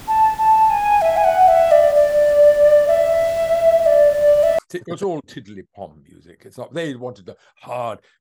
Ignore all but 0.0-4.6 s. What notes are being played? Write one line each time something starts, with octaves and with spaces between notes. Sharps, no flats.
A5
A5
G#5
E5
G#5
F#5
E5
D5
D5
E5
E5
D5
D5
E5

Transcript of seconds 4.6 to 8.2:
It was all tiddly pom music. It's not they wanted the hard,